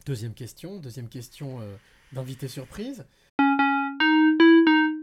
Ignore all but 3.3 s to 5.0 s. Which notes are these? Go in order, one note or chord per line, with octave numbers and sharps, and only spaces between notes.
C#4
C#4
D#4
E4
D#4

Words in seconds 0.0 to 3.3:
Deuxième question, deuxième question euh, d'invité surprise.